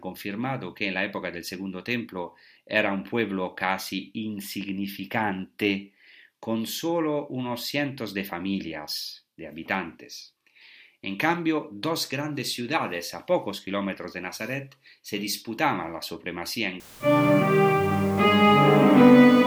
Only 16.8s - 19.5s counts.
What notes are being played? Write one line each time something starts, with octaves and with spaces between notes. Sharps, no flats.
C3 D#3 G3 D4 D5
G4
G2 D#3 G3
G#3 G#4
D3 G3 C4 D#4
B3 B4